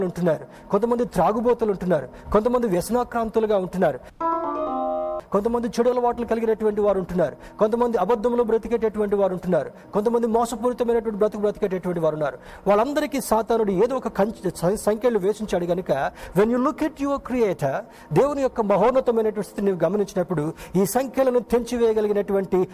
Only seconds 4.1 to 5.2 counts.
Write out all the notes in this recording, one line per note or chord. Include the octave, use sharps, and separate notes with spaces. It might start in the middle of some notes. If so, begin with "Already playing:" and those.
E4
F4
D4
D#5
C4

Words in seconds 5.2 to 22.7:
కొంతమంది చెడు అలవాట్లు కలిగినటువంటి వారు ఉంటున్నారు. కొంతమంది అబద్ధంలో బ్రతికేటటువంటి వారు ఉంటున్నారు. కొంతమంది మోసపూరితమైనటువంటి బ్రతుకు బ్రతికేటటువంటి వారు ఉన్నారు. వాళ్ళందరికీ సాతానుడు ఏదో ఒక సంఖ్యలు వేసించాడు కనుక when you look at your creator దేవుని యొక్క మహోన్నతమైనటువంటి స్థితిని గమనించినప్పుడు ఈ సంఖ్యలను తెంచి తెంచివేయగలిగినటువంటి